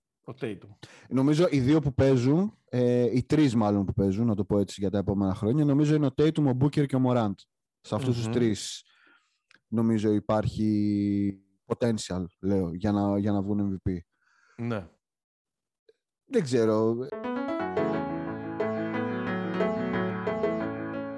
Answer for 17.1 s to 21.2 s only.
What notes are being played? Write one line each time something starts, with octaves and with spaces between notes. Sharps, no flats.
A3
B3
C#4
E4
F#2 F#4
C#3 E3 A3
E2 C#4
E3
A2
E3
A2 A3
E3
A2 B3
F#3
A2 F#3
E3
F#3
E2 A3
B2 F#3
A2 F#3
F#3
E2 A3
E3 A3
A2 C#4
E3
A2 C#4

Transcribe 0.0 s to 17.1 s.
Ο Tatum. Νομίζω οι δύο που παίζουν, ε, οι τρεις μάλλον που παίζουν, να το πω έτσι για τα επόμενα χρόνια, νομίζω είναι ο Tatum, ο Booker και ο Morant. Σε αυτούς mm-hmm. τους τρεις νομίζω υπάρχει potential, λέω, για να, για να βγουν MVP. Ναι. Δεν ξέρω.